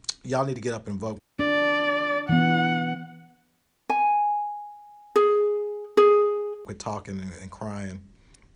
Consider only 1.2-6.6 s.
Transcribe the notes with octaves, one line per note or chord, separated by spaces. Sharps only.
D4 D5
E3 B3 F#5
G#5
G#4
G#4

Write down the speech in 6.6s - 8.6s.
Quit talking and, and crying.